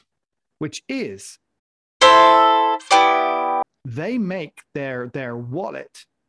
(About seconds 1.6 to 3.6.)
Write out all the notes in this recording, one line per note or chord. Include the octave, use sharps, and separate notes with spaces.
E4 A4 C5 E5
B3 E4 G4 D5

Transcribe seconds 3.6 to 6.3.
they make their their wallet